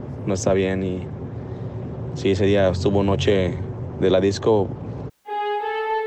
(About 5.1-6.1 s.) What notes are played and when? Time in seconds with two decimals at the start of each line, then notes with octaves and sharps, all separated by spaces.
5.28 G#4
5.62 A4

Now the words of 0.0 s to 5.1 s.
no está bien y sí, ese día estuvo noche de la disco,